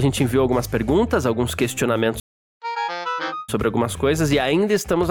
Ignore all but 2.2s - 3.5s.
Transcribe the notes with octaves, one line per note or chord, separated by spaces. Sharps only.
A#4
A#4 G#5
F3
B4 E6
D#3 E3 C4
D#6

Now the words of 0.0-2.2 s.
gente enviou algumas perguntas, alguns questionamentos